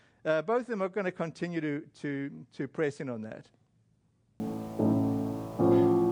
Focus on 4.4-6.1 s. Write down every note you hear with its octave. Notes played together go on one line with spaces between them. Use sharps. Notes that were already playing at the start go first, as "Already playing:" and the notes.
Already playing: A1 A2 A3 D#4
A1 A2 A3 D#4
A1 A2 F3